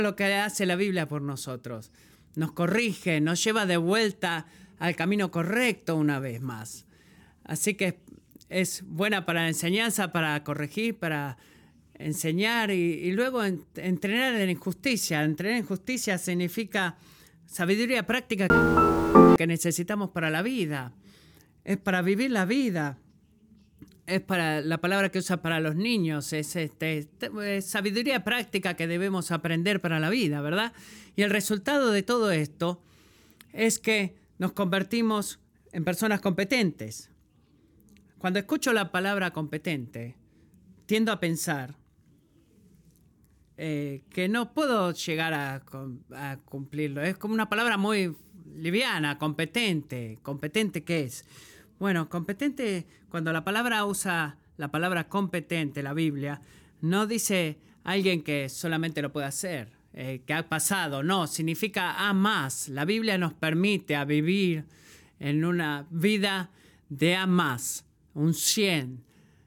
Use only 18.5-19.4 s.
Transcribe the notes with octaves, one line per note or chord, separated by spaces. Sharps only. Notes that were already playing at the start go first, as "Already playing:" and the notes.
Already playing: E2 E3 A#3 F6
E6
F3 A3 C4 D6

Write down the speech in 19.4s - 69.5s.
que necesitamos para la vida. Es para vivir la vida. Es para la palabra que usa para los niños. Es, este, es sabiduría práctica que debemos aprender para la vida, ¿verdad? Y el resultado de todo esto es que nos convertimos en personas competentes. Cuando escucho la palabra competente, tiendo a pensar eh, que no puedo llegar a, cumplirlo. Es como una palabra muy liviana, competente. ¿Competente qué es? Bueno, competente, cuando la palabra usa la palabra competente, la Biblia, no dice alguien que solamente lo puede hacer, eh, que ha pasado, no, significa a más. La Biblia nos permite a vivir en una vida de a más un 100,